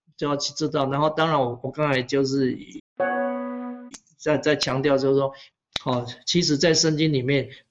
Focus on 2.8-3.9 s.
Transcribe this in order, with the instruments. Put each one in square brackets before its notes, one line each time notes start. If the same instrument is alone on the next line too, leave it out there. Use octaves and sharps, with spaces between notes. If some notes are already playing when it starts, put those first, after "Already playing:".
[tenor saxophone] B3 [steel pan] C#5 F#5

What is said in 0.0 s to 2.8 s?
就要去知道，然后当然我我刚才就是